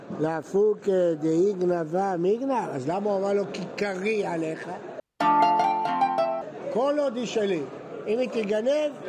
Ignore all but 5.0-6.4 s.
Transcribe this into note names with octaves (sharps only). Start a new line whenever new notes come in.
F3 A3 D4 F5
F5
F5
G5
F3 A3 C4 F5
G5
E5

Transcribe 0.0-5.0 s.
להפוקי דאי גנבה מי גנב? אז למה הוא אמר לו כיכרי עליך?